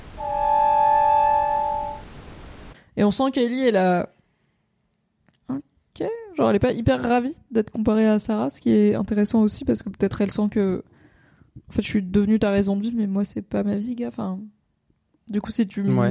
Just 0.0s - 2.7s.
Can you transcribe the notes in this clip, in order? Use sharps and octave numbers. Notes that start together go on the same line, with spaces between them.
D5 G#5 A5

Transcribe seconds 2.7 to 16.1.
Et on sent qu'Ellie, elle a, ok, genre elle est pas hyper ravie d'être comparée à Sarah, ce qui est intéressant aussi parce que peut-être elle sent que, en fait, je suis devenue ta raison de vivre, mais moi c'est pas ma vie, gars. Enfin, du coup, si tu Ouais.